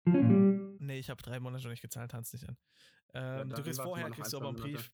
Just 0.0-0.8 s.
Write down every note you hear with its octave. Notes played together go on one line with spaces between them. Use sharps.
F3
C#4
A#2
G3